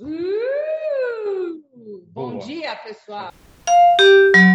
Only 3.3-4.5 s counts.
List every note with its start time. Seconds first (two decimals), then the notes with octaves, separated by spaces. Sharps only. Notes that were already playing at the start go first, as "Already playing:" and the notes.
3.67 F5
3.99 G4
4.34 F#3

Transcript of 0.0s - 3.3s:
Uh! Bom dia, pessoal.